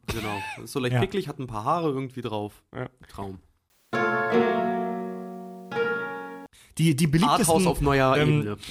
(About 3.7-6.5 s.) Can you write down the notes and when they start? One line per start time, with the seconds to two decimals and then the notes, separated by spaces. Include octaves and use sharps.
3.93 F4 A4 C#5
4.30 F#3 A#3 E5
5.71 C#4 A#4